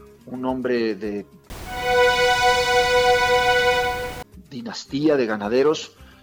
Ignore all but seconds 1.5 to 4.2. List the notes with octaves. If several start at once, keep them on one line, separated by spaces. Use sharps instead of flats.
B4 F#5